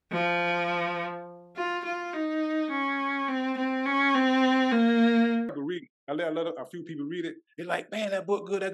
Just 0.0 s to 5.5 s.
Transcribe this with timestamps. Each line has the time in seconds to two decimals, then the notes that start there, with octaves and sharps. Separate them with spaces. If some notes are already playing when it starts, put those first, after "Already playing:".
0.12 F3
1.56 F4
1.85 F4
2.13 D#4
2.71 C#4
3.29 C4
3.57 C4
3.86 C#4
4.14 C4
4.72 A#3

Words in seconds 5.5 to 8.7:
people read. it. I let a, lot of, a few people read it. They're like, man, that book good. That